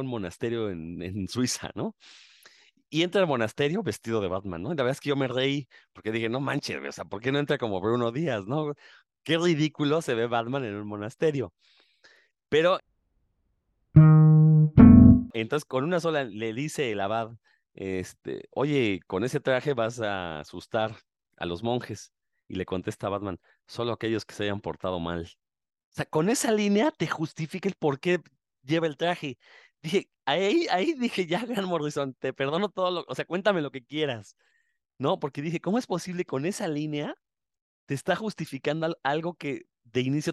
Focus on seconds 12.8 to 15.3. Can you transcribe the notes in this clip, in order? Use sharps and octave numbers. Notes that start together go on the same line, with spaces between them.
D#3
D#1 G2 A3 B3